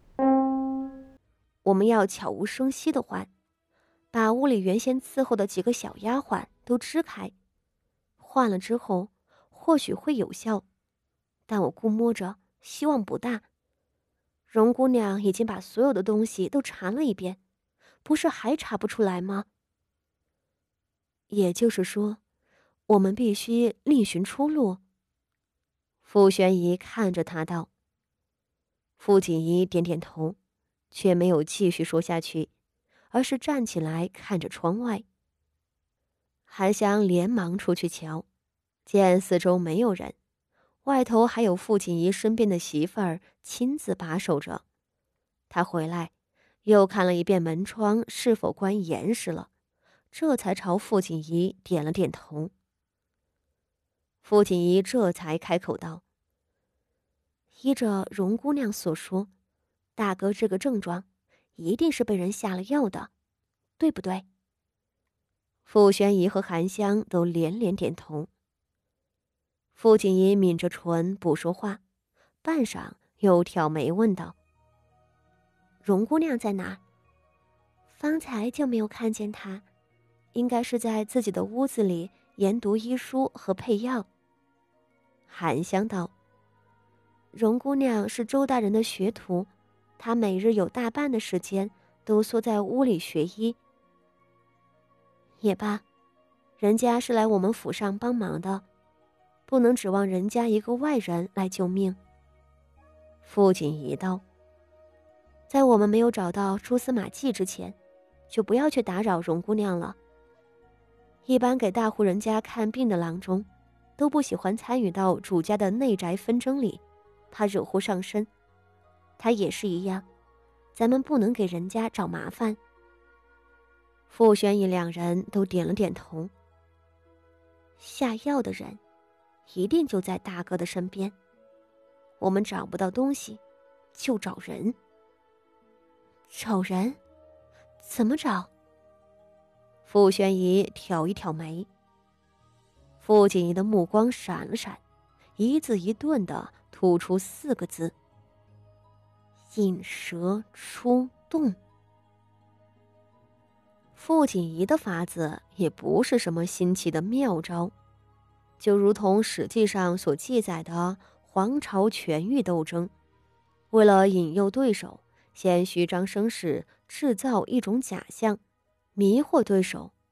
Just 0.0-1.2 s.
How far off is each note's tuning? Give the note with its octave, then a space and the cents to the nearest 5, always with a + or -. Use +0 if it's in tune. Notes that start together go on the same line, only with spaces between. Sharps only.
C4 +30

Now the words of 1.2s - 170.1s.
我们要悄无声息的换。”把屋里原先伺候的几个小丫鬟都支开，换了之后或许会有效，但我估摸着希望不大。荣姑娘已经把所有的东西都查了一遍，不是还查不出来吗？也就是说，我们必须另寻出路。傅玄仪看着他道。傅锦仪点点头，却没有继续说下去。而是站起来看着窗外。韩香连忙出去瞧，见四周没有人，外头还有傅锦仪身边的媳妇儿亲自把守着。他回来，又看了一遍门窗是否关严实了，这才朝傅锦仪点了点头。傅锦仪这才开口道：“依着荣姑娘所说，大哥这个症状。”一定是被人下了药的，对不对？傅宣仪和韩香都连连点头。傅锦仪抿着唇不说话，半晌又挑眉问道：“荣姑娘在哪？方才就没有看见她，应该是在自己的屋子里研读医书和配药。”韩香道：“荣姑娘是周大人的学徒。”他每日有大半的时间都缩在屋里学医。也罢，人家是来我们府上帮忙的，不能指望人家一个外人来救命。父亲一道：“在我们没有找到蛛丝马迹之前，就不要去打扰荣姑娘了。一般给大户人家看病的郎中，都不喜欢参与到主家的内宅纷争里，怕惹祸上身。”他也是一样，咱们不能给人家找麻烦。傅宣仪两人都点了点头。下药的人，一定就在大哥的身边。我们找不到东西，就找人。找人？怎么找？傅宣仪挑一挑眉。傅锦仪的目光闪了闪，一字一顿的吐出四个字。引蛇出洞。傅锦仪的法子也不是什么新奇的妙招，就如同史记上所记载的黄巢权欲斗争，为了引诱对手，先虚张声势，制造一种假象，迷惑对手，